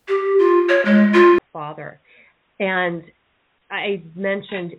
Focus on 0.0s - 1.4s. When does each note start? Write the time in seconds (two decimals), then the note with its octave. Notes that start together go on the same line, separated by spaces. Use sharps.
0.08 G4
0.39 F4
0.69 C#5
0.85 G#3
1.13 F4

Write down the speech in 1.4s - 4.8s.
the father, and I mentioned